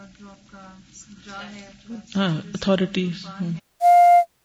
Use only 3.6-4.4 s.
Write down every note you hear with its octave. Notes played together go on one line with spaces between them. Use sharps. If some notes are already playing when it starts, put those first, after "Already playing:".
F5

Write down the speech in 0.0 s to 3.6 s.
جو آپ کا ہے ہاں اتھارٹی